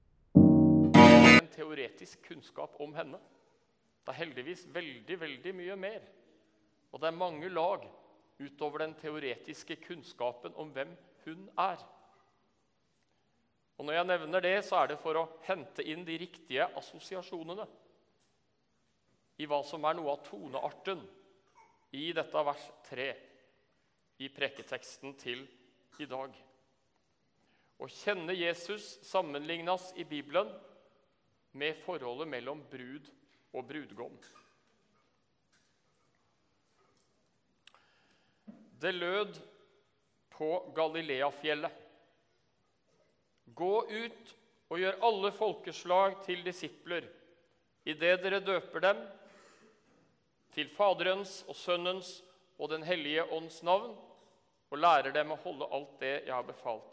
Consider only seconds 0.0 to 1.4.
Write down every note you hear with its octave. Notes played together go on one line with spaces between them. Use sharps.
F#2 D#3 A#3
F#2 A#2 D#3 A#3
B2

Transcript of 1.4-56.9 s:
enn teoretisk kunnskap om henne. Det er heldigvis veldig, veldig mye mer. Og det er mange lag utover den teoretiske kunnskapen om hvem hun er. Og Når jeg nevner det, så er det for å hente inn de riktige assosiasjonene i hva som er noe av tonearten i dette vers 3 i preketeksten til i dag. Å kjenne Jesus sammenlignes i Bibelen med forholdet mellom brud og brudgom. Det lød på Galileafjellet. Gå ut og gjør alle folkeslag til disipler, idet dere døper dem til Faderens og Sønnens og Den hellige ånds navn, og lærer dem å holde alt det jeg har befalt